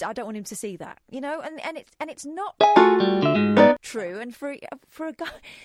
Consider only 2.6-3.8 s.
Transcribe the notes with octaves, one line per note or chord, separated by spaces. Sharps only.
G#4 E5 G#5
A3 F4 F#4
G3
D3 E5
G#2 G#3
B3 D#4 D5